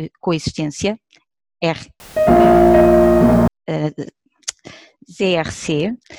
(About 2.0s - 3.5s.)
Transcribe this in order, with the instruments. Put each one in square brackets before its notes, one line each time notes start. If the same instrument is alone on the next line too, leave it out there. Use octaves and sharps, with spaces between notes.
[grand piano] D#5
A#1 A#2 F3 F5
D#5
A#1 A#2 F3